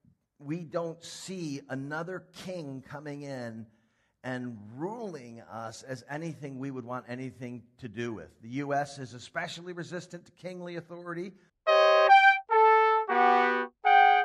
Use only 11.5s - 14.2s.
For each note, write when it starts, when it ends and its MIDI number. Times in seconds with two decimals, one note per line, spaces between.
11.68 12.08 67
11.68 12.08 72
11.68 12.08 73
11.68 12.08 75
12.09 12.34 79
12.51 13.02 69
13.08 13.62 59
13.08 13.62 66
13.08 13.62 67
13.85 14.21 68
13.85 14.21 78
13.85 14.21 79